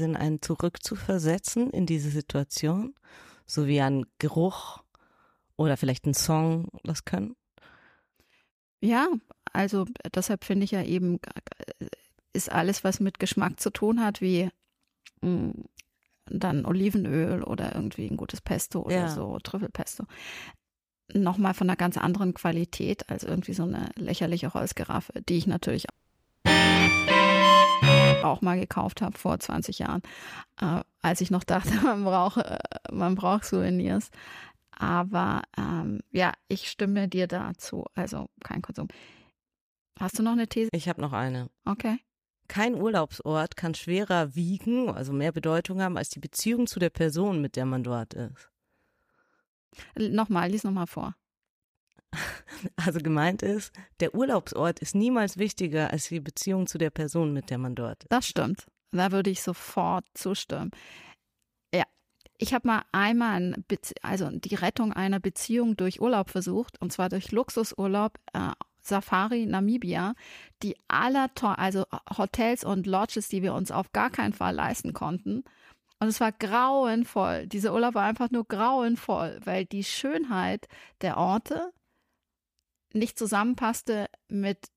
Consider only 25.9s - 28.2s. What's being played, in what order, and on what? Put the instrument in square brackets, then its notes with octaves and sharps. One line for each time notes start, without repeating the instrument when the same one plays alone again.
[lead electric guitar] F2 G4 [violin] D#4 A6
[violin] D6
[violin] E4 C5 [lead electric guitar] D5 B5
[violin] C6
[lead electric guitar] C#2 [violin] C#5 D#6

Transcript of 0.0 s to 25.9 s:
sind, einen zurückzuversetzen in diese Situation, so wie ein Geruch oder vielleicht ein Song das können? Ja, also deshalb finde ich ja eben, ist alles, was mit Geschmack zu tun hat, wie mh, mm, dann Olivenöl oder irgendwie ein gutes Pesto oder ja. so, Trüffelpesto, nochmal von einer ganz anderen Qualität als irgendwie so eine lächerliche Holzgeraffe, die ich natürlich